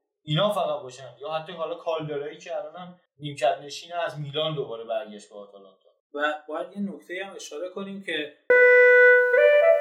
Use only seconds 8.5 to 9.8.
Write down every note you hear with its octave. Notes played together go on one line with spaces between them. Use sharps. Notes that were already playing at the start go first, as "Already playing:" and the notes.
Already playing: B4
B4
D5
E5